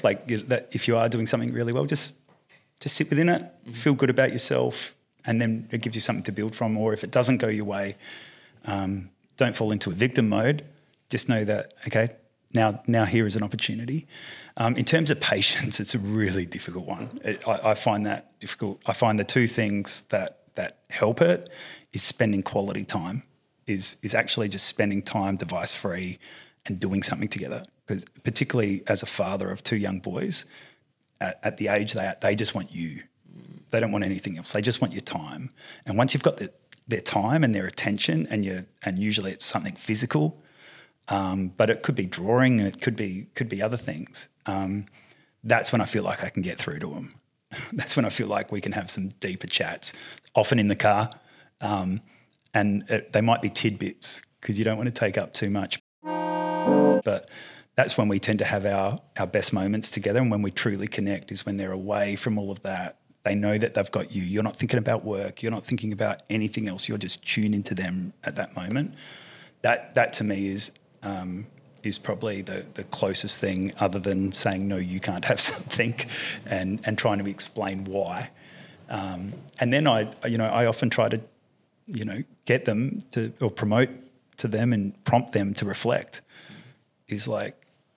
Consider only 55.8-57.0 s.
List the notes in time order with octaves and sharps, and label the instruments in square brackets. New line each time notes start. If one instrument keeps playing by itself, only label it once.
[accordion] F3 D#4
[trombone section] D3 [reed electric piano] G3 B3 C#4 [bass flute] C5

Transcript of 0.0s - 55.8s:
Like that, if you are doing something really well, just just sit within it, mm-hmm. feel good about yourself, and then it gives you something to build from. Or if it doesn't go your way, um, don't fall into a victim mode just know that okay, now now here is an opportunity. Um, in terms of patience, it's a really difficult one. It, I, I, find that difficult. I find the two things that that help it is spending quality time. Is is actually just spending time device free and doing something together. Because particularly as a father of two young boys, at, at the age they are, they just want you. They don't want anything else. They just want your time. And once you've got the, their time and their attention, and you and usually it's something physical um, but it could be drawing, it could be could be other things. Um, that's when I feel like I can get through to them. that's when I feel like we can have some deeper chats, often in the car, um, and it, they might be tidbits because you don't want to take up too much.